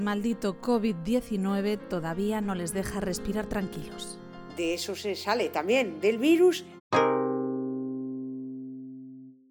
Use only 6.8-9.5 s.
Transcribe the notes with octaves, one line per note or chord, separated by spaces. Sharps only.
C3 D#4 G#4 A#4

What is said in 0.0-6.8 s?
maldito COVID-19 todavía no les deja respirar tranquilos. De eso se sale también, del virus